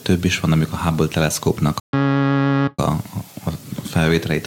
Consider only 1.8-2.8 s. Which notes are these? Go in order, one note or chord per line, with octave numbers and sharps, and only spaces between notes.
C#3